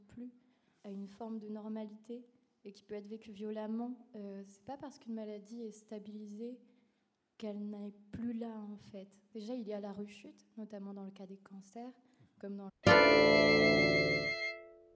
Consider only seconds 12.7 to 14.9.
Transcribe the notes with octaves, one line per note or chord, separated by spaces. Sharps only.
A1 D2 F4 A4 B4 D5 E5 C7